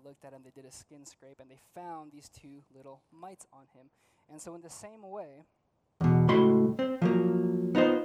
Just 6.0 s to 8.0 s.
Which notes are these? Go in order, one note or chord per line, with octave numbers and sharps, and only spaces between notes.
E2 B2
C#2 A2 F#4 B5 C6
C4
F3 F#3 A#3
B3 D#4 F4 C5